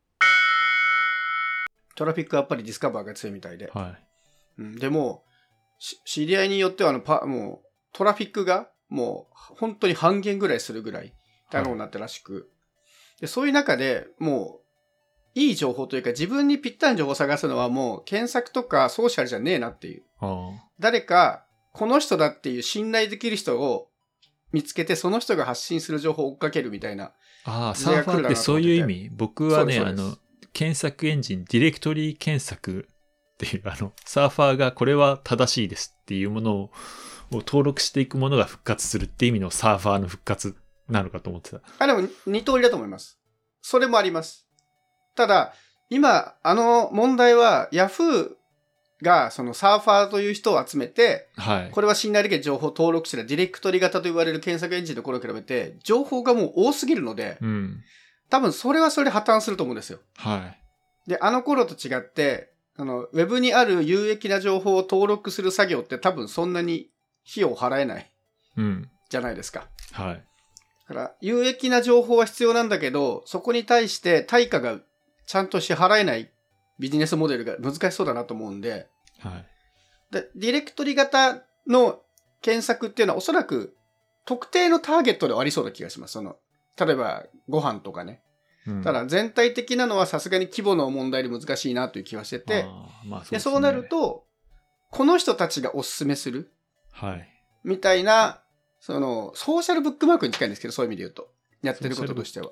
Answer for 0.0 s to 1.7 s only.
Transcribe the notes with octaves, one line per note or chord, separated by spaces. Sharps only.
E6 F#6 A#6 C7 C#7 G7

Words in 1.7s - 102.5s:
トラフィックはやっぱりディスカバーが強いみたいで。はい。うん、でも、し知り合いによってはあのパ、もう、トラフィックが、もう、本当に半減ぐらいするぐらい、だろうなったらしく、でそういう中でもう、いい情報というか自分にぴったりの情報を探すのはもう検索とかソーシャルじゃねえなっていう。あ誰か、この人だっていう信頼できる人を見つけて、その人が発信する情報を追っかけるみたいな。ああサーファーってそういう意味？僕はね、あの、検索エンジン、ディレクトリ検索っていう、あの、サーファーがこれは正しいですっていうものをを登録していくものが復活するって意味のサーファーの復活なのかと思ってた。あ、でも二通りだと思います。それもあります。ただ、今、あの問題は、ヤフーがそのサーファーという人を集めて、はい。これは信頼できる情報を登録してるディレクトリ型と言われる検索エンジンの頃に比べて、情報がもう多すぎるので、うん。多分それはそれで破綻すると思うんですよ。はい。で、あの頃と違って、あの、ウェブにある有益な情報を登録する作業って多分そんなに費用を払えないうん。じゃないですか。はい。だから、有益な情報は必要なんだけど、そこに対して対価がちゃんと支払えないビジネスモデルが難しそうだなと思うんで、はい。でディレクトリ型の検索っていうのはおそらく特定のターゲットではありそうな気がします。その、例えばご飯とかね。うんただ全体的なのはさすがに規模の問題で難しいなという気がしてて、まあで、すねそうなる、と、この人たちがおすすめするはい。みたいな、その、ソーシャルブックマークに近いんですけど、そういう意味で言うと。やってることとしてはブッ。